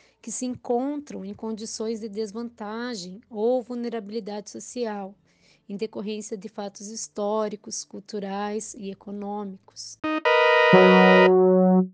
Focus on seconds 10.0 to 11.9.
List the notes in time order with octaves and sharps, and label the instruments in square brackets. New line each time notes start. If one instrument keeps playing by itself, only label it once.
[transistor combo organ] D#4
A#4 B4 D#5
[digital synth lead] F#3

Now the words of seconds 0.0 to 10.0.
que se encontram em condições de desvantagem ou vulnerabilidade social em decorrência de fatos históricos, culturais e econômicos,